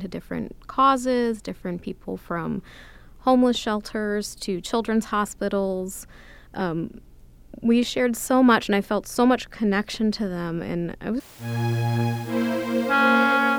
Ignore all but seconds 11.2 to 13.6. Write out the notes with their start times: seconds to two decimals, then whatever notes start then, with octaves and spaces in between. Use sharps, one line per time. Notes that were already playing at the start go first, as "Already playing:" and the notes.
11.38 A#2 G#5
12.23 A#3 E4 C5
12.58 A#3 C5
12.90 C#4